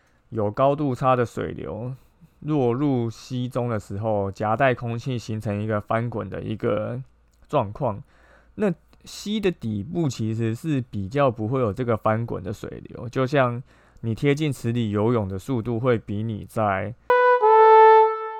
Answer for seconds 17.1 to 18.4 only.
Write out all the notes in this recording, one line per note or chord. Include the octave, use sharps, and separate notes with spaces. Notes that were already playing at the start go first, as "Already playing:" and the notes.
Already playing: B4
A4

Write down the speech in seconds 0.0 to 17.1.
有高度差的水流，落入溪中的时候，夹带空气形成一个翻滚的一个状况。那溪的底部其实是比较不会有这个翻滚的水流，就像你贴近池底游泳的速度会比你在